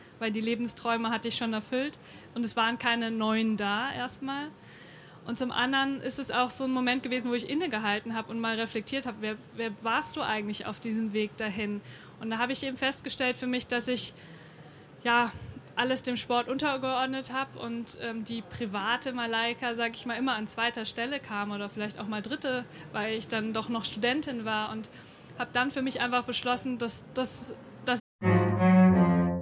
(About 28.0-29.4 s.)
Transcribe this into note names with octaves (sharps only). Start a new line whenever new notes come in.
G#2 F3 F#3
F#3
F2 F3